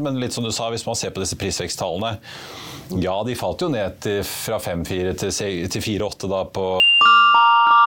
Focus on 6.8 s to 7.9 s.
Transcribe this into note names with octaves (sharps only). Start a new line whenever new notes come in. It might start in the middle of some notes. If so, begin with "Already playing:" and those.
Already playing: F7
D6 F6
A#5
D6 F6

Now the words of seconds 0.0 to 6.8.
Men litt som du sa, hvis man ser på disse prisveksttallene ja, de falt jo ned til, fra 5,4 til 4,8 på,